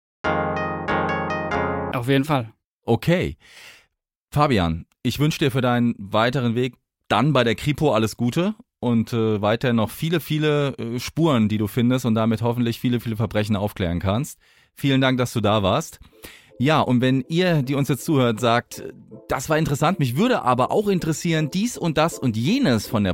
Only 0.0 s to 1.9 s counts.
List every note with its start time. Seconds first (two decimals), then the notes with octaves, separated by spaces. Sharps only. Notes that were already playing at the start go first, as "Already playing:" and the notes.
0.24 F2 D#3 G#3 F5
0.56 D#5
0.88 F2 D#3 G#3 C#5
1.09 C#5
1.30 D#5
1.51 F2 C#3 G#3 F5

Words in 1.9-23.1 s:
Auf jeden Fall. Okay. Fabian, ich wünsche dir für deinen weiteren Weg dann bei der Kripo alles Gute und äh, weiter noch viele, viele äh, Spuren, die du findest und damit hoffentlich viele, viele Verbrechen aufklären kannst. Vielen Dank, dass du da warst. Ja, und wenn ihr, die uns jetzt zuhört, sagt, das war interessant, mich würde aber auch interessieren dies und das und jenes von der